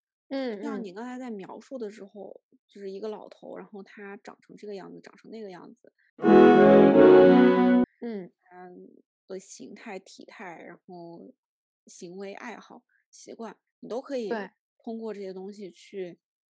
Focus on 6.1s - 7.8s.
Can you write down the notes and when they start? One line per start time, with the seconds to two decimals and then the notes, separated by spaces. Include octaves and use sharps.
6.24 E3 G#3 B3 F#4
6.58 E3 G#3 C#4
6.93 D#3 A3 C#4 F#4
7.27 F#3 B3